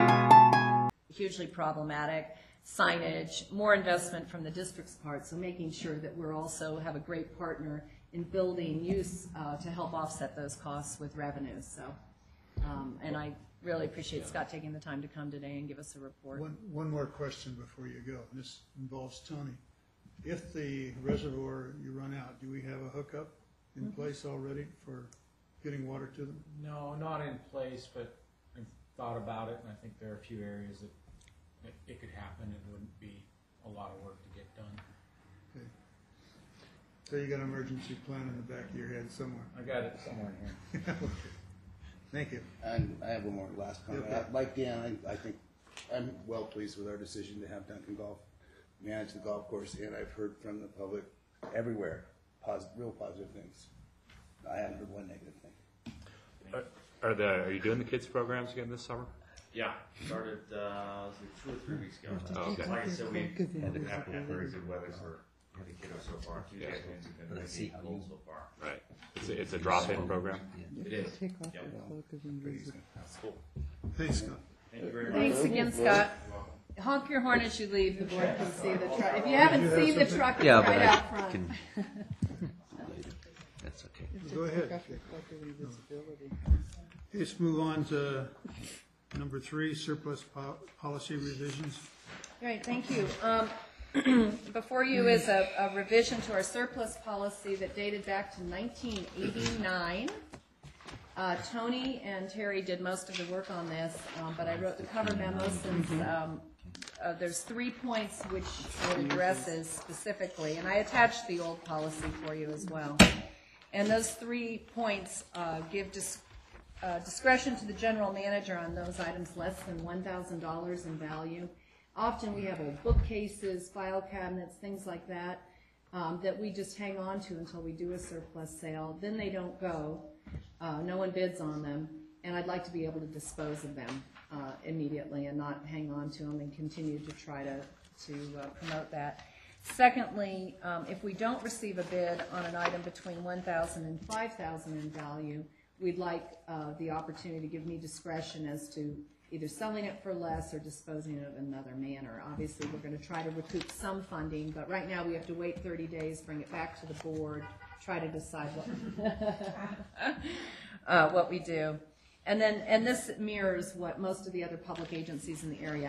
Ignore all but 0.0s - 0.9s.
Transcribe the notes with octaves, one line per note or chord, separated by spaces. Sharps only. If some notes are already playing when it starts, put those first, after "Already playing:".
Already playing: B2 G#3 B3 F4
G#5
A5
G#5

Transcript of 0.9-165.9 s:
hugely problematic. Signage, more investment from the district's part, so making sure that we're also have a great partner in building use uh, to help offset those costs with revenues. So, um, and I really appreciate Scott taking the time to come today and give us a report. One, one more question before you go. This involves Tony. If the reservoir, you run out, do we have a hookup in Mm-hmm. place already for getting water to them? No, not in place, but I've thought about it, and I think there are a few areas that it, it could happen. It wouldn't be a lot of work to get done. Okay. So you got an emergency plan in the back of your head somewhere? I got it somewhere in here. Thank you. And I have one more last comment. Okay. Like Dan, I, I think, I'm well pleased with our decision to have Duncan Golf manage the golf course, and I've heard from the public everywhere, posi- real positive things. I haven't heard one negative thing. Are- Are the, are you doing the kids programs again this summer? Yeah, started, uh, was it two or three weeks ago. Oh, okay. Like I said, we Good. haven't had very good weather for the kiddos so far. Tuesday afternoons have been really cold so far. Right. It's a, it's a drop-in program? It is. Take off Yep. your cloak as invisible. That's cool. Thanks, Scott. Thank you very much. Thanks again, Scott. Honk your horn as you leave, the board can see the truck. If you haven't seen the truck, it's Yeah, but right out I front. can, later. That's okay. Go ahead. Take off your cloak of invisibility. Okay, Let's move on to number three, surplus po- policy revisions. Great, thank you. Um, Before you is a a revision to our surplus policy that dated back to 1989. Uh, Tony and Terry did most of the work on this, um, but I wrote the cover memo since um, uh, there's three points which it addresses specifically, and I attached the old policy for you as well. And those three points uh, give dis- uh, discretion to the general manager on those items less than $1,000 in value. Often we have old bookcases, file cabinets, things like that, um, that we just hang on to until we do a surplus sale. Then they don't go. Uh, No one bids on them, and I'd like to be able to dispose of them immediately and not hang on to them and continue to try to, to uh, promote that. Secondly, um, if we don't receive a bid on an item between 1,000 and 5,000 in value, we'd like uh, the opportunity to give me discretion as to either selling it for less or disposing of it in another manner. Obviously, we're going to try to recoup some funding, but right now we have to wait 30 days, bring it back to the board, try to decide what, uh, what we do. And then, and this mirrors what most of the other public agencies in the area